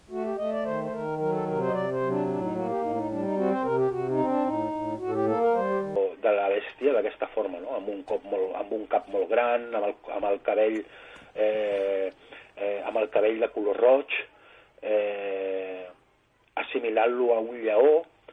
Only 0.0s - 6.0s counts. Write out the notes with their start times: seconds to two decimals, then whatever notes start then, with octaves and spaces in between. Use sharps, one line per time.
0.10 A3 F#4
0.24 G4
0.37 A3 D#5
0.51 D5
0.65 D#3 C5
0.84 C5
0.92 D#3 A#4
1.18 F#3 A#4
1.32 A4
1.46 C3 A#4
1.60 C5
1.67 D#5
1.73 C3 D5
1.92 C5
2.01 F#3
2.09 D4
2.28 A2 D4
2.42 D#4
2.55 A#3 F#4
2.69 G4
2.82 A2 D#4
2.95 D#4
3.09 G3 D4
3.23 D#4
3.36 C4 F#4
3.50 C5
3.63 C3 A#4
3.77 G4
3.91 C3 F#4
4.09 D#4
4.18 C4
4.27 D4
4.45 A2 D#4
4.72 A2
4.99 A2 F#4
5.08 A4
5.13 G4
5.26 A#3 A4
5.41 A#4
5.54 G3 C5
5.70 G4
5.81 D#3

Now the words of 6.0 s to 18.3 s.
de la bèstia d'aquesta forma, no? amb, un cop molt, amb un cap molt gran, amb el, amb el cabell eh, eh, amb el cabell de color roig, eh, assimilant-lo a un lleó,